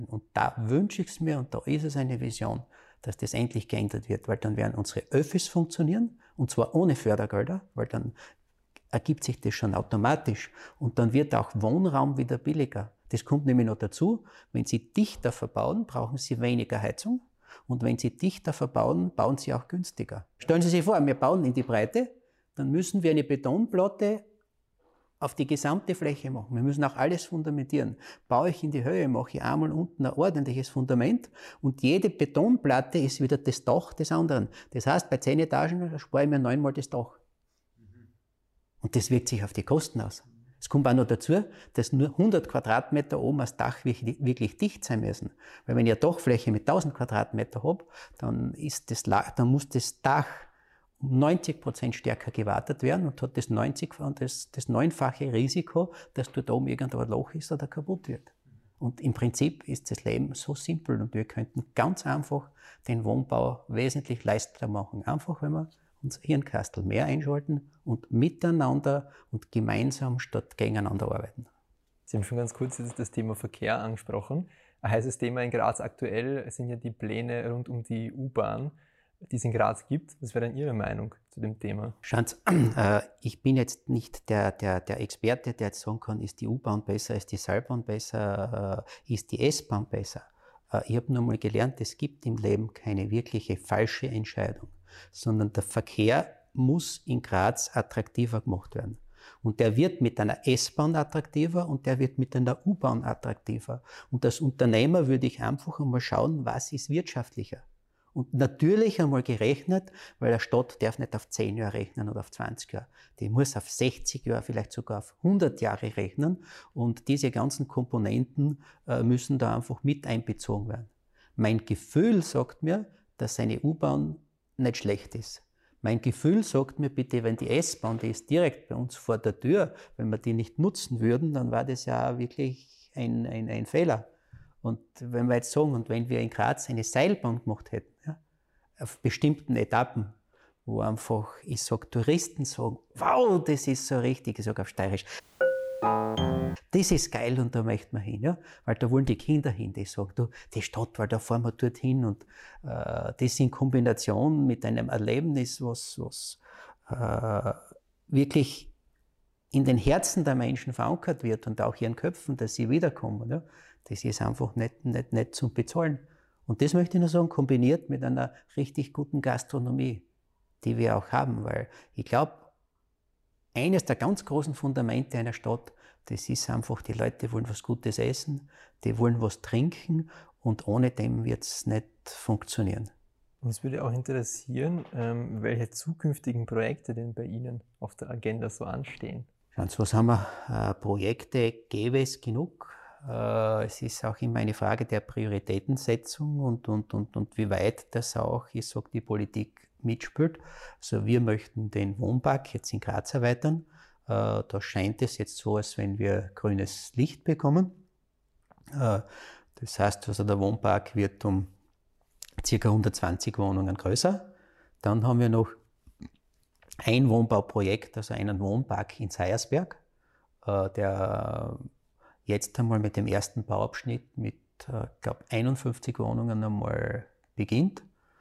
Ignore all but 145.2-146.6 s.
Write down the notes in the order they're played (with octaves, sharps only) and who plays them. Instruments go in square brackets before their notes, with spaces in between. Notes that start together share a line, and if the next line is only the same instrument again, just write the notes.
[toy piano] C5
[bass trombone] A2 [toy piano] E4 G#5 B5 [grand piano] D#6
[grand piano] F#1 E2 G7 [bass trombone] C3